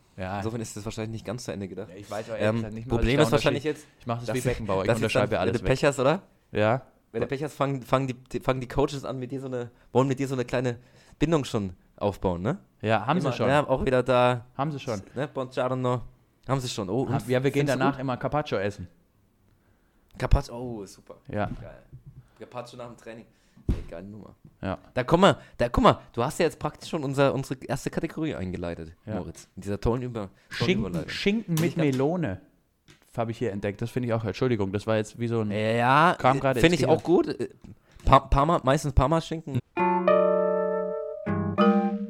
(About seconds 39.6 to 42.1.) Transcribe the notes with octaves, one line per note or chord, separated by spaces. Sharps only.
F#3 F4 A5
A4 D5 D#5
G2 E3 G#3
G3 G#3 F4 A#4 G5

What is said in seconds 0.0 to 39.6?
Ja, Insofern ist das wahrscheinlich nicht ganz zu Ende gedacht. Ja, ich weiß auch ehrlich Ähm, nicht mehr, Problem ist wahrscheinlich jetzt, Ich mache das dass- wie Beckenbauer, ich dass unterschreibe dann, alles Wenn du. Pech hast, oder? Ja, Wenn du Pech hast, fangen, fangen, die, die, fangen die Coaches an, mit dir so eine, wollen mit dir so eine kleine Bindung schon aufbauen, ne? ja, haben Immer, sie schon. Ja, auch wieder da, Haben sie schon. ne? Buongiorno. Haben sie schon. Oh, und Ja, wir gehen danach immer Carpaccio essen. Carpaccio, oh, super. Ja, Geil. Carpaccio nach dem Training. Geile Nummer. ja. Da komm mal, da guck mal, du hast ja jetzt praktisch schon unser, unsere erste Kategorie eingeleitet, Ja. Moritz. In dieser tollen, Über Schinken. Schinken mit Melone habe ich hier entdeckt. Das finde ich auch, Entschuldigung, das war jetzt wie so ein... Ja, Kam gerade finde ich auch gut. Äh, Pa Parma, meistens Parma-Schinken.